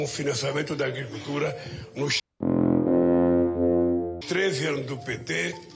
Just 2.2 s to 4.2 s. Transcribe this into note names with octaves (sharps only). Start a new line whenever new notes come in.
F1
F2
F2